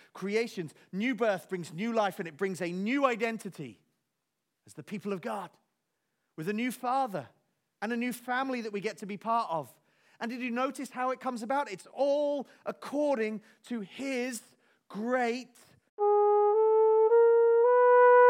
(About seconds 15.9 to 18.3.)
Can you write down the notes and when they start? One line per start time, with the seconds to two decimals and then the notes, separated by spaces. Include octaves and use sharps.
16.00 G#4
16.54 A4
17.10 A#4
17.64 B4